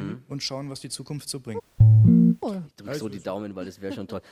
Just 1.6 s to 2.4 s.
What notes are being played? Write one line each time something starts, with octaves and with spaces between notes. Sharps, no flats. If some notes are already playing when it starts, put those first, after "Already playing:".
A2
F3 A#3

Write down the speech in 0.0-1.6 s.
und schauen, was die Zukunft so bringt.